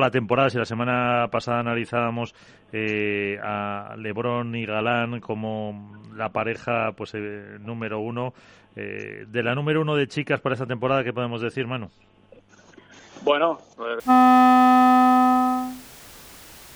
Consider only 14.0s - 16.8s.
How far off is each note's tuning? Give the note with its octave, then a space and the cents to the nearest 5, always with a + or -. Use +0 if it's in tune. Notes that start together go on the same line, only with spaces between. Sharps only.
B3 +45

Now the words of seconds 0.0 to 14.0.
la temporada, si la semana pasada analizábamos eh, a Lebron y Galán como la pareja pues eh, número uno, eh, de la número uno de chicas para esta temporada, ¿qué podemos decir, Manu? Bueno,